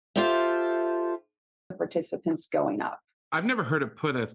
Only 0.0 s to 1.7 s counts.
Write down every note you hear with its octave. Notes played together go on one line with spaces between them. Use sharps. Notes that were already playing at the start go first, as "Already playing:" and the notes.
F4 G4 A4 C5 E5